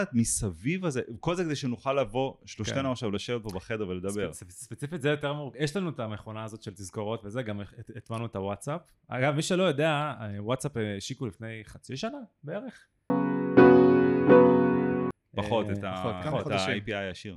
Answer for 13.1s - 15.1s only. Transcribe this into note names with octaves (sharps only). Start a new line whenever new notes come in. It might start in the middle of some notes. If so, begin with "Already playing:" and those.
Already playing: C#3 F#3 B3 F#4 B4
C#3 F#3 B3 F#4 B4
C#3 F#3 B3 F#4 B4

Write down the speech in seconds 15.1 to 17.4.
פחות, אה, את. ה-API הישיר.